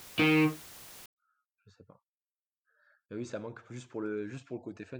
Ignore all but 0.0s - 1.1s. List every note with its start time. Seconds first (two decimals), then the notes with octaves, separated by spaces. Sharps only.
0.19 D#3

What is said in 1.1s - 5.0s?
Je sais pas. Mais oui, ça manque juste pour le, juste pour le côté fun.